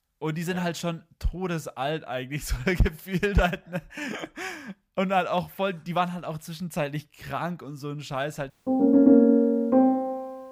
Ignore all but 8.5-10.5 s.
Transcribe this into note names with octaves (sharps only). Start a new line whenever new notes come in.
C4
A#3 C#4
A#3 C#4
A#3 C#4
C4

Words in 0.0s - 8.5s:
Und die sind halt schon todesalt eigentlich, so gefühlt halt. Ne? Und halt auch voll, die waren halt auch zwischenzeitlich krank und so ein Scheiß halt,